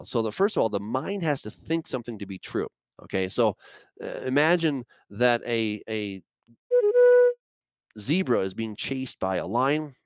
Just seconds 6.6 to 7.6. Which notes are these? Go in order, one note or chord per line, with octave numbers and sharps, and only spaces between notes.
B4
G#4
B4